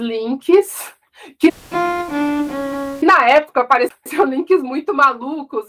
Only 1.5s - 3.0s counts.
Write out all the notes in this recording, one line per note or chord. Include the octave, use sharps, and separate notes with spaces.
F4
D4
C#4